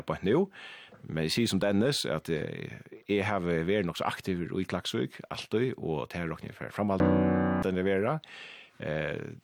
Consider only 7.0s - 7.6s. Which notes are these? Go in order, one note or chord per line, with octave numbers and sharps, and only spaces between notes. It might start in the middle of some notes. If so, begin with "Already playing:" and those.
Already playing: F#2 D#3 F#3 B3 D4